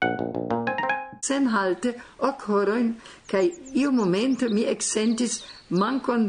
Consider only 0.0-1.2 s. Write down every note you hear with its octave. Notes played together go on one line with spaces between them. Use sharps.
A#1 F#5
A#1
A#1
A#2
C4 G#5
C4 A#5
G#5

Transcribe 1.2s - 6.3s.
sen halte ok horoin, cae io momento mi exentis mancon